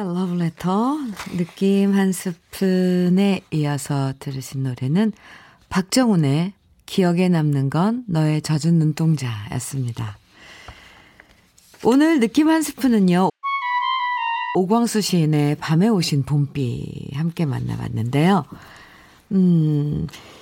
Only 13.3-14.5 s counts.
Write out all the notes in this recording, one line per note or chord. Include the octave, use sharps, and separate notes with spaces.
C#6
B5
C6
B5
A#5
B5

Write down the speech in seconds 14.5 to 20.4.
오광수 시인의 밤에 오신 봄비 함께 만나봤는데요. 음,